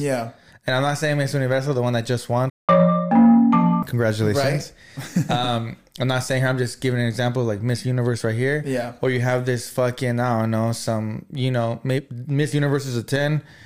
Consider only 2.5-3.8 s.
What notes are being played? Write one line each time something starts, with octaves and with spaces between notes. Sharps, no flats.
F3 C#5
A#3 C#4
F3 A5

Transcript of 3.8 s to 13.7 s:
Congratulations. um, I'm not saying her. I'm just giving an example, like Miss Universe right here. Yeah. Or you have this fucking I don't know some you know Miss Universe is a ten,